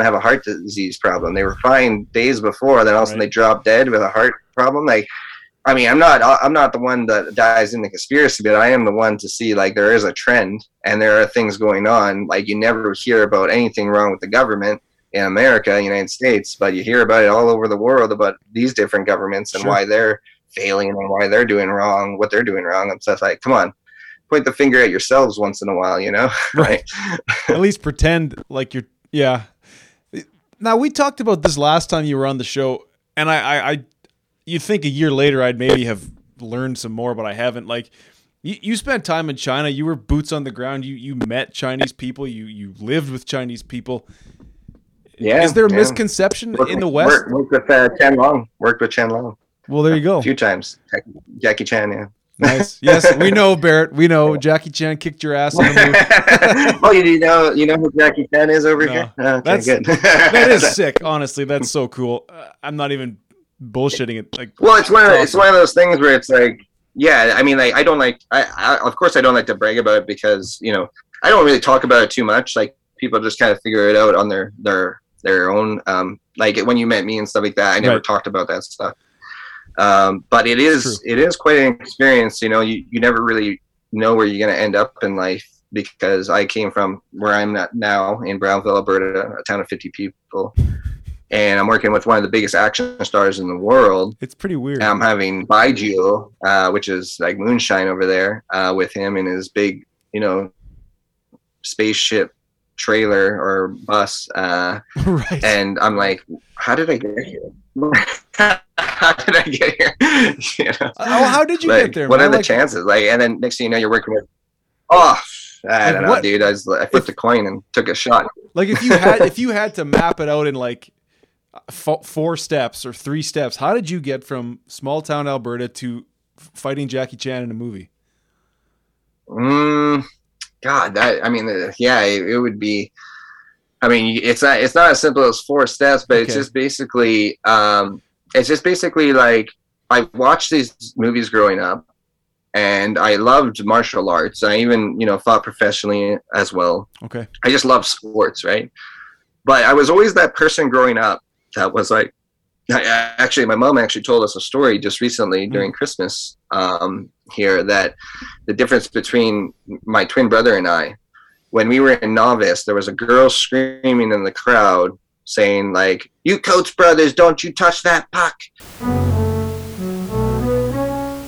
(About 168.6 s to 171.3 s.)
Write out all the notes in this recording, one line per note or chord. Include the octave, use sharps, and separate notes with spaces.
F#1 F#2 C#3 B3
A3
F#3
B1 B2 A3
B3
C#4